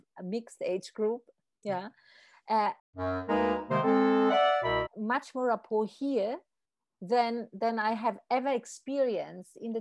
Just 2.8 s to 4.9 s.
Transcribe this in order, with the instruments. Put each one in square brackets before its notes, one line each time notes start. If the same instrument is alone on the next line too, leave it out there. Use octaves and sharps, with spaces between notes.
[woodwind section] F#2
D2 G#3 A#3 D#4 A#4 B4
C3 D#3 G#3 A#3 C5
G#3 C4 A4
D5 E5 F#5
C2 B2 A#4 E5 B5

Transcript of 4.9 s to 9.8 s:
much more rapport here than than i have ever experienced in the